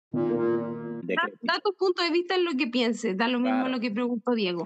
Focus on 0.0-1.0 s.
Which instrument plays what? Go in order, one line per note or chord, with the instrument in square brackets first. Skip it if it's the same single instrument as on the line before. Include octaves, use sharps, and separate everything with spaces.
[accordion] A#2 [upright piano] D#3
[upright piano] A#3
[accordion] A#2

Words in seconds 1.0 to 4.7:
Da, tu punto de vista en lo que pienses. Da lo mismo lo que preguntó Diego.